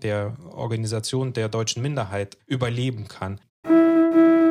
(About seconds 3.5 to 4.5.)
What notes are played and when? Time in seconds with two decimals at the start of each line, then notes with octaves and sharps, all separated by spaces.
3.67 E4
4.13 E4